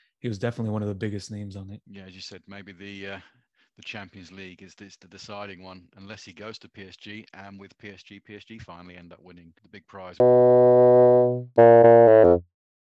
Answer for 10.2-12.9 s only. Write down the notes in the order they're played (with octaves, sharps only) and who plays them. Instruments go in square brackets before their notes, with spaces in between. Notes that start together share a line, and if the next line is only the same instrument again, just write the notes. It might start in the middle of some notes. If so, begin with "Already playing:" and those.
Already playing: [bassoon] B2
A#2
A#2
A2
F2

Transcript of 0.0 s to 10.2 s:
he was definitely one of the biggest names on it. Yeah, as you said, maybe the uh, the Champions League is this the deciding one, unless he goes to PSG, and with PSG, PSG finally end up winning the big prize.